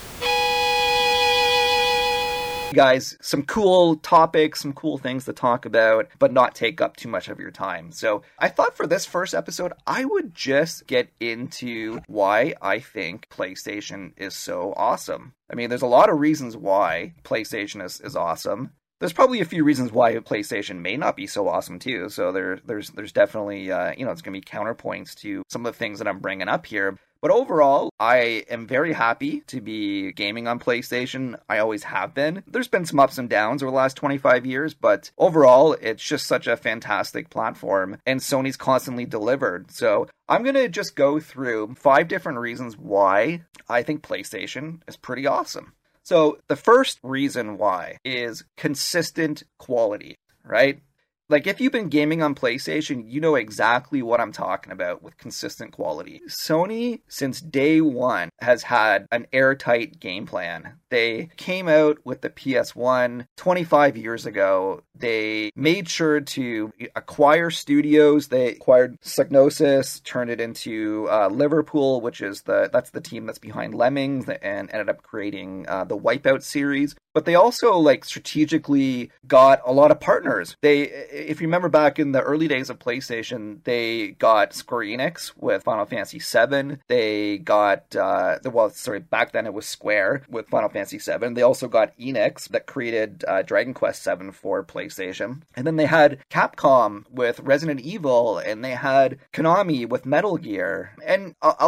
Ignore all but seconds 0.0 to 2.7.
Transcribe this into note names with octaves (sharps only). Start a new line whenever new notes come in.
B4 G#5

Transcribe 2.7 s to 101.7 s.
guys some cool topics, some cool things to talk about, but not take up too much of your time. So I thought for this first episode, I would just get into why I think PlayStation is so awesome. I mean, there's a lot of reasons why PlayStation is, is awesome. There's probably a few reasons why a PlayStation may not be so awesome too. So there, there's, there's definitely, uh, you know, it's going to be counterpoints to some of the things that I'm bringing up here. But overall, I am very happy to be gaming on PlayStation. I always have been. There's been some ups and downs over the last 25 years, but overall, it's just such a fantastic platform, and Sony's constantly delivered. So I'm going to just go through five different reasons why I think PlayStation is pretty awesome. So, the first reason why is consistent quality, right? Like, if you've been gaming on PlayStation, you know exactly what I'm talking about with consistent quality. Sony, since day one, has had an airtight game plan. They came out with the PS1 25 years ago. They made sure to acquire studios. They acquired Psygnosis, turned it into uh, Liverpool, which is the that's the team that's behind Lemmings, and ended up creating uh, the Wipeout series but they also like strategically got a lot of partners. They, if you remember back in the early days of PlayStation, they got Square Enix with Final Fantasy VII. They got, uh, well, sorry, back then it was Square with Final Fantasy VII. They also got Enix that created uh, Dragon Quest VII for PlayStation, and then they had Capcom with Resident Evil, and they had Konami with Metal Gear, and a, a